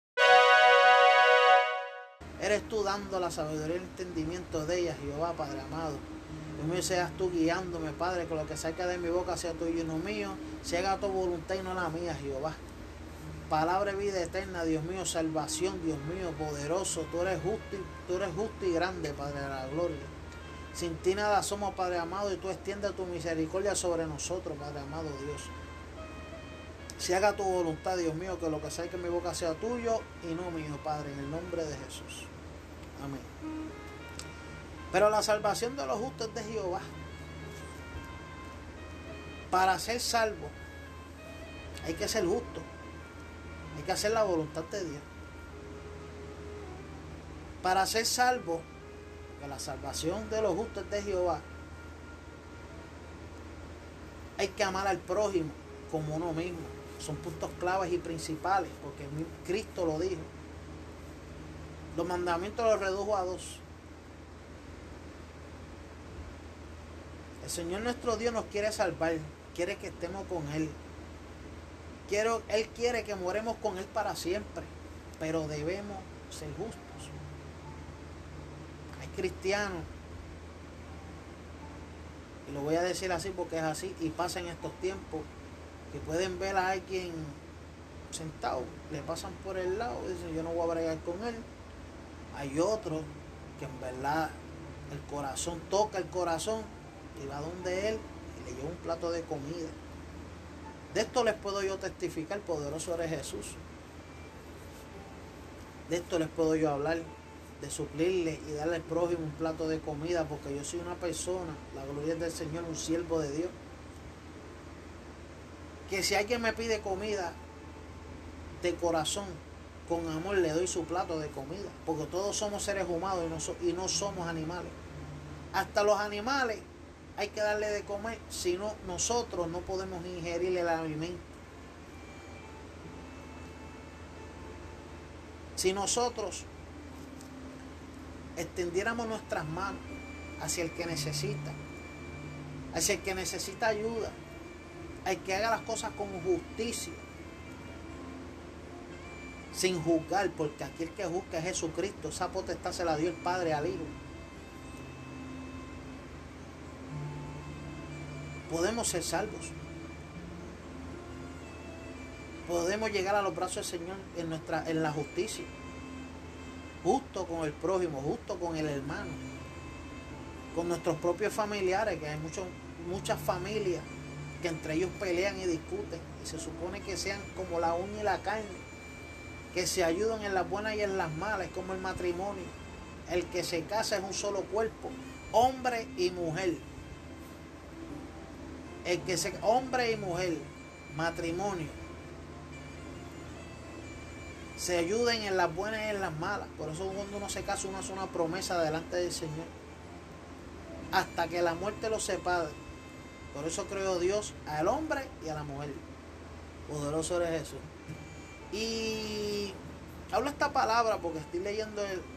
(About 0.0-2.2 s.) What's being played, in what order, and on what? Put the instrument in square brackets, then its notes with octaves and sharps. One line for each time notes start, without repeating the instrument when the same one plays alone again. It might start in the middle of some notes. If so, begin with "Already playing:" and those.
[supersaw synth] B4 C#5 D#5 F#5